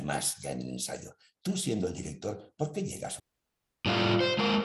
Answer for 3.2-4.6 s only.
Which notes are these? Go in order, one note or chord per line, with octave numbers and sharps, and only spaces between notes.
A2 G3 A3 F4
C5
G#3 A#3 A#4